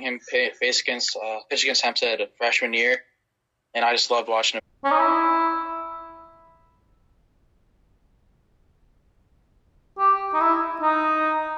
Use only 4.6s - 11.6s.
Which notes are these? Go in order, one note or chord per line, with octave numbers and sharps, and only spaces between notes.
C#4
D#4
E4
G4
D#4
E4
D#4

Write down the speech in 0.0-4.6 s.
him pay, face against uh, pitch against Hempstead freshman year, and I just loved watching